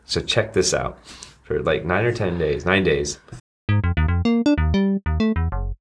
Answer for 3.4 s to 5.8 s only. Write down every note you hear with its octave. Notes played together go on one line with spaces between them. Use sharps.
G#2
F2
D#2
F2
A#3
D4
D#2
G3
D#2
A3
E2
F#1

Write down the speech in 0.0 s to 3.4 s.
So check this out: for like nine or ten days, nine days,